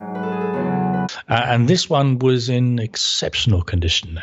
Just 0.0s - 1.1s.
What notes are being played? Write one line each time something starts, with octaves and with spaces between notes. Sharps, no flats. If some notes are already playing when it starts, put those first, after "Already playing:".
Already playing: G#2 F#3
B4
A4
G#4
A4
E2 C#3 F#3
B4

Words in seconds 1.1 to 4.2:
uh, and this one was in exceptional condition.